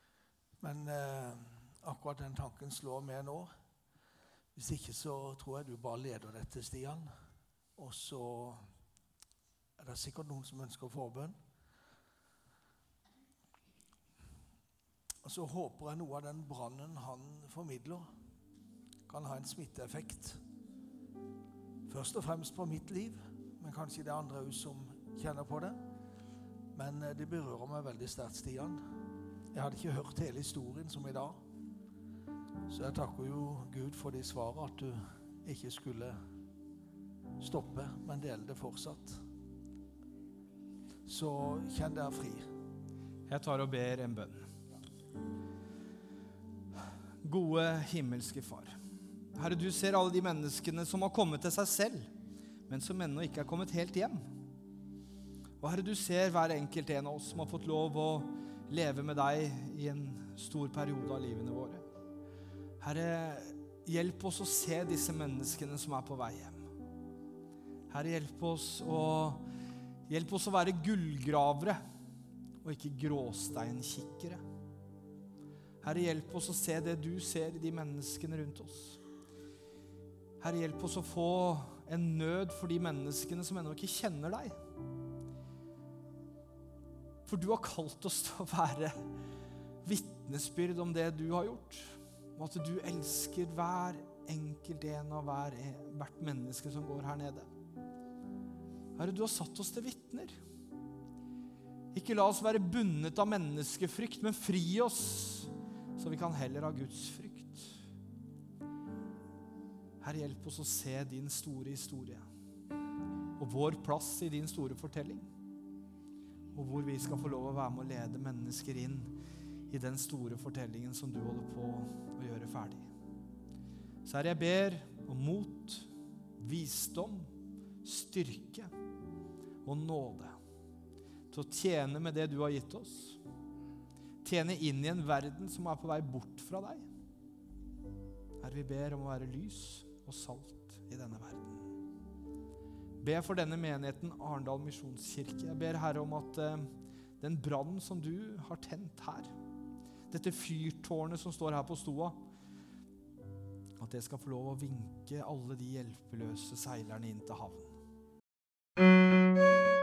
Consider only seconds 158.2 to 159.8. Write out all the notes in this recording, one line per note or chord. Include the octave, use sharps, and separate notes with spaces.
F#3
C#5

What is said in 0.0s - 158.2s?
Men eh, akkurat den tanken slår meg nå. Hvis ikke så tror jeg du bare leder dette, Stian. Og så er det sikkert noen som ønsker forbønn. Og så håper jeg noe av den brannen han formidler, kan ha en smitteeffekt. Først og fremst på mitt liv, men kanskje det er andre òg som kjenner på det. Men eh, det berører meg veldig sterkt, Stian. Jeg hadde ikke hørt hele historien som i dag. Så jeg takker jo Gud for det svaret at du ikke skulle stoppe, men dele det fortsatt. Så kjenn deg fri. Jeg tar og ber en bønn. Gode himmelske Far. Herre, du ser alle de menneskene som har kommet til seg selv, men som ennå ikke er kommet helt hjem. Og Herre, du ser hver enkelt en av oss som har fått lov å leve med deg i en stor periode av livene våre. Herre, hjelp oss å se disse menneskene som er på vei hjem. Herre, hjelp oss å, hjelp oss å være gullgravere og ikke gråsteinkikkere. Herre, hjelp oss å se det du ser i de menneskene rundt oss. Herre, hjelp oss å få en nød for de menneskene som ennå ikke kjenner deg. For du har kalt oss til å være vitnesbyrd om det du har gjort. Og at du elsker hver enkelt en av hver, hvert menneske som går her nede. Herre, du har satt oss til vitner. Ikke la oss være bundet av menneskefrykt, men fri oss, så vi kan heller ha Guds frykt. Herre, hjelp oss å se din store historie og vår plass i din store fortelling. Og hvor vi skal få lov å være med å lede mennesker inn i den store fortellingen som du holder på å gjøre ferdig. Så Herre, jeg ber om mot, visdom, styrke og nåde til å tjene med det du har gitt oss. Tjene inn i en verden som er på vei bort fra deg. Herre, vi ber om å være lys og salt i denne verden. Be for denne menigheten, Arendal misjonskirke. Jeg ber Herre om at eh, den brannen som du har tent her, dette fyrtårnet som står her på stoa, at det skal få lov å vinke alle de hjelpeløse seilerne inn til havn.